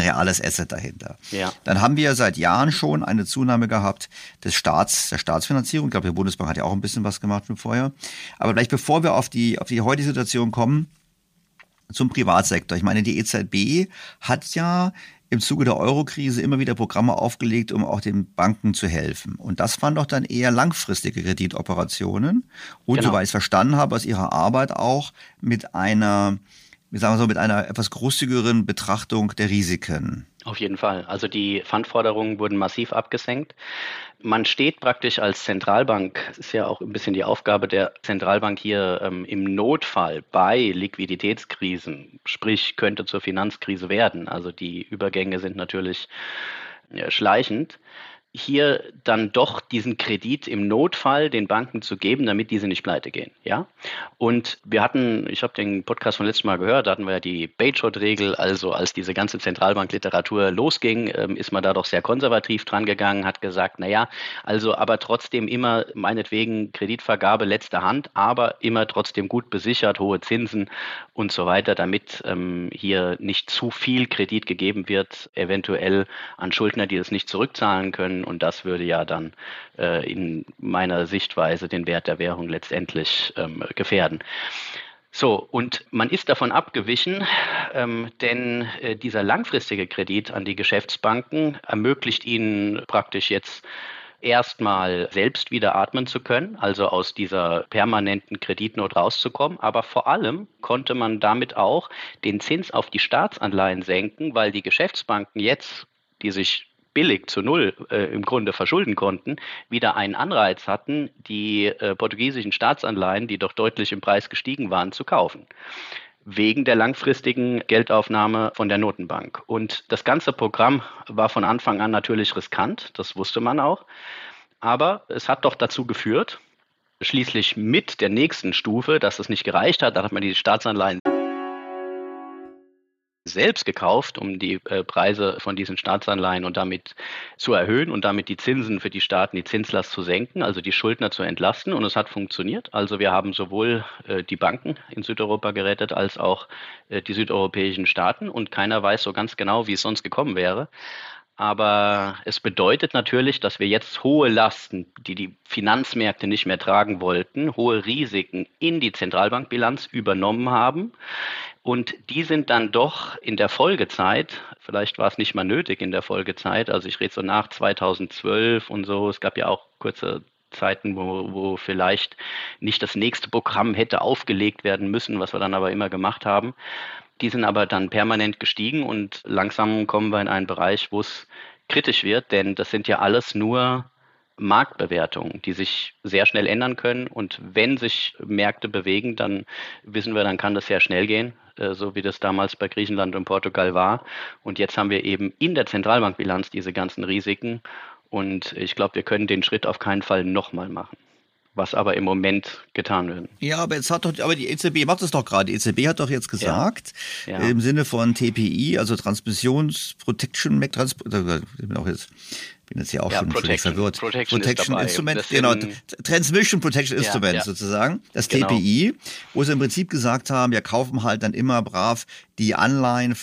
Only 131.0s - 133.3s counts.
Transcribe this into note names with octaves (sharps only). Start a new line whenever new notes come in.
C#4 E4 F#4 C#5 G5